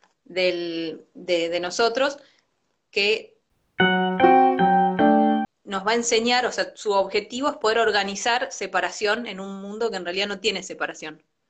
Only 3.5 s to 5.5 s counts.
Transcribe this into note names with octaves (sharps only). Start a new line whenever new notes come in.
F#3 F#5
C4 F#4 G5
F#3 G5
A3 D4 G5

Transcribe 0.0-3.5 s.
del, de, de, nosotros que